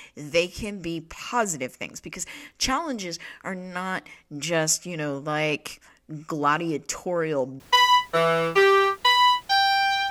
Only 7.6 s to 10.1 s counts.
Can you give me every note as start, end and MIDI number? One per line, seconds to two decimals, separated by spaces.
7.73 8.00 83
8.14 8.49 52
8.56 8.89 67
9.05 9.35 83
9.50 10.07 79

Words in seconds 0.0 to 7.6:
they can be positive things because challenges are not just you know like gladiatorial